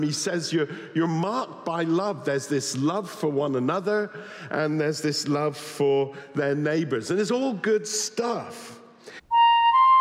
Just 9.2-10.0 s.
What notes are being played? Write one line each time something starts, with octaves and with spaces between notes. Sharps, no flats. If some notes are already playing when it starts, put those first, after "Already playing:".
A#5
C6